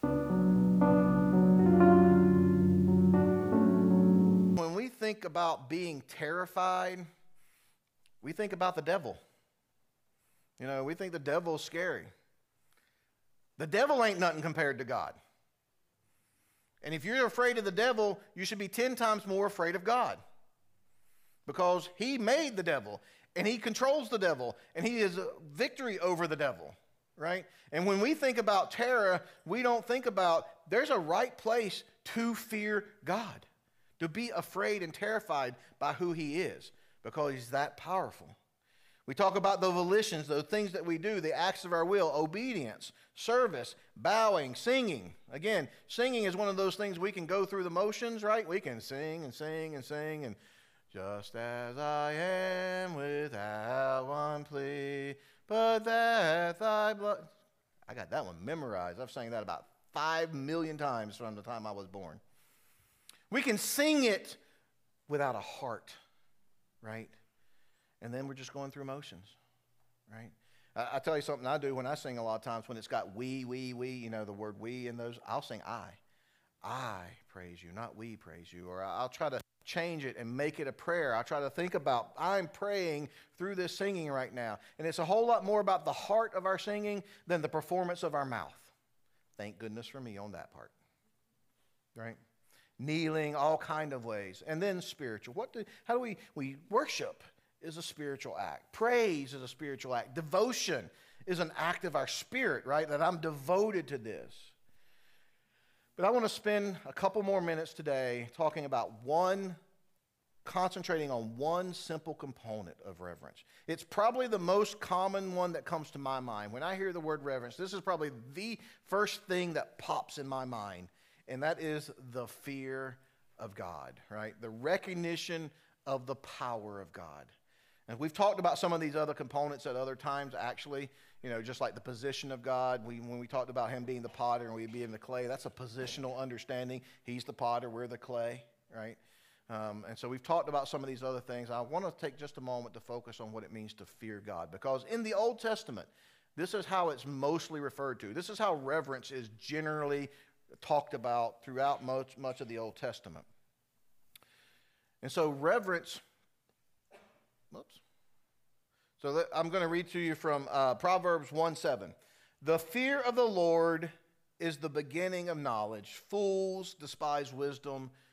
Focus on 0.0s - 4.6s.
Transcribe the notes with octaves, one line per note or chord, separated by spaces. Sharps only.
C#2 B3 D4
F#3
B2
C#2 B3 D4
C#2
F#3
F#2 F#4
F4
D4
F#3 C#4 F4
D3
F#2
F#2
F#3
G#2 D4 F#4
G#2
A3 C#4
F#3
F#3
G#2